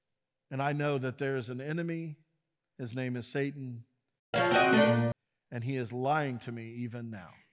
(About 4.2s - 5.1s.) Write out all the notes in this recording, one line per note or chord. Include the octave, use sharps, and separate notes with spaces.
F3 C#5 F5
C4 F#4 D#5
A3 D4
A#2